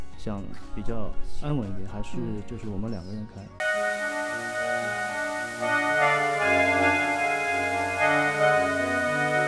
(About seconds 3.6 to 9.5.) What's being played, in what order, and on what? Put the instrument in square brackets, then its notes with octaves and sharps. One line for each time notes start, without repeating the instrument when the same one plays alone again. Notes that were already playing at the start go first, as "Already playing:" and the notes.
Already playing: [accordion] D#5 F#5
G#3
D4
A#2
A#2
G#3
D4
A#2
D4 D#5 F#5
D3
D5 F5
G#3
F#2 F5 G#5
D4
F5 G#5
D3
G#3
F#2
D4
D3 D#5 F#5
G#3
D#5 F#5
F#2
B3
D3
F#3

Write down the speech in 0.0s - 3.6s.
想比较安稳一点，还是嗯就是我们两个人开。